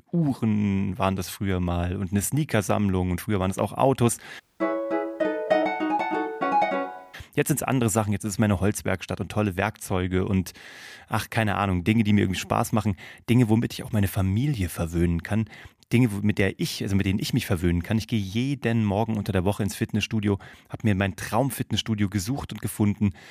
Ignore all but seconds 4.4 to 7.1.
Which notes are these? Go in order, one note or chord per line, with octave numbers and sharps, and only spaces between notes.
E4 G#4 B4 C#5
E4 G#4 B4
D#4 A4 B4 D#5
D#4 A4 D#5 F#5
F#5 A5
D#4 F#4
G#5
F#5 A5
D#4 F#4 A4
C#4 F#4 B4 F#5
G#5
D#5 F#5
C#4 F#4 B4